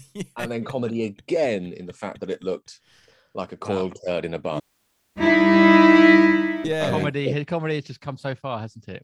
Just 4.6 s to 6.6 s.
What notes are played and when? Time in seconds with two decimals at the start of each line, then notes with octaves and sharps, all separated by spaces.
5.18 G3 D#4 E4